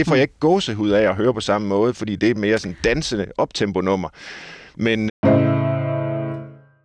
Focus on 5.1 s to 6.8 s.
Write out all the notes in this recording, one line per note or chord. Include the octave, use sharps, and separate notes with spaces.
A2 C#3 C5 D#5 E5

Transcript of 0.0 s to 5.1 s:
Det får jeg ikke gåsehud af at høre på samme måde, fordi det er mere sådan dansende optempo-nummer. Men,